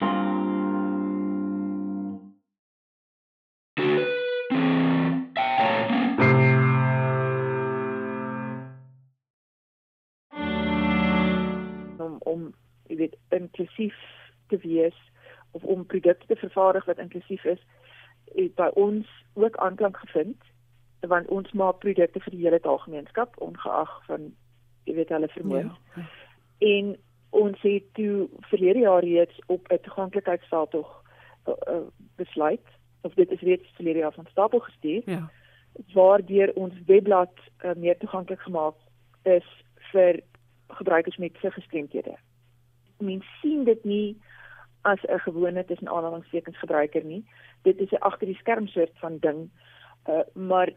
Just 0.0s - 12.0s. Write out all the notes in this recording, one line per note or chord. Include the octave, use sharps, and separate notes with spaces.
G2 A#3 C4 F4
D3 F#4
B4
E3 C4
E5 G5
A#2 A3 C#5 F5 A5 A#5
A#3 B3 C#4
A2 C3 C7
D#2 F#3 A3 D4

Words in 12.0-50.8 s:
hom om jy weet inklusief te wees of om produkte te vervaardig wat inklusief is, het by ons ook aanklank gevind want ons maak produkte vir die hele taalgemeenskap ongeag van jy weet hulle vermoë. Ja. En ons het toe verlede jaar reeds op 'n toeganklikheidsveldtog uh, uh, besluit of dit is reeds verlede jaar van stapel gestuur. Ja. Waardeur ons webblad uh, meer toeganklik gemaak is vir gebruikers met gestremdhede. Mense sien dit nie as 'n gewone tussen aanhalingstekens gebruiker nie. Dit is 'n agter die skerm soort van ding. Uh, maar